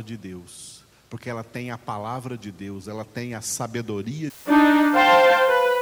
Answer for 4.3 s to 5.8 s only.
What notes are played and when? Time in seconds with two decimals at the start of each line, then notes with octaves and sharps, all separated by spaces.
4.48 D4 D#4
4.94 C5 F5 G5 A5 C6
5.48 B4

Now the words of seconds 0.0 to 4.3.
de Deus porque ela tem a palavra de Deus, ela tem a sabedoria